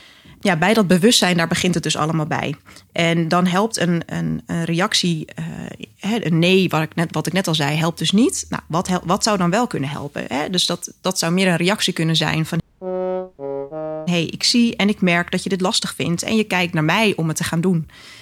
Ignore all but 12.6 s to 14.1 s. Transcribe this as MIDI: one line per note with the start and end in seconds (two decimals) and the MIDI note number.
12.82 13.22 54
13.39 13.62 49
13.72 14.04 51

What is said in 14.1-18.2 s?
hé, hey, ik zie en ik merk dat je dit lastig vindt... en je kijkt naar mij om het te gaan doen.